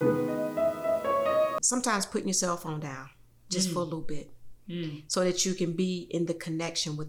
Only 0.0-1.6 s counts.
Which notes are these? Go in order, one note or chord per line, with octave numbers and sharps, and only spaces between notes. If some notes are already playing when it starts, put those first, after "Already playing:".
D#3 G#3 B3 B4
D#5
E5
E5
C#5
D#5